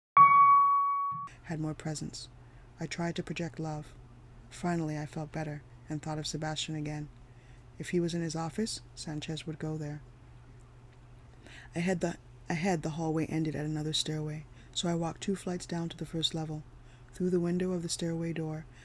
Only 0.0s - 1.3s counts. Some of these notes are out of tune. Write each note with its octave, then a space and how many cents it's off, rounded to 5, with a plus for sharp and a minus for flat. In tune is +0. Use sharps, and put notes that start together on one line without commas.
C#6 +25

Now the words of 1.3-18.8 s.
had more presence. I tried to project love. Finally, I felt better and thought of Sebastian again. If he was in his office, Sanchez would go there. Ahead the, ahead, the hallway ended at another stairway, so I walked two flights down to the first level. Through the window of the stairway door,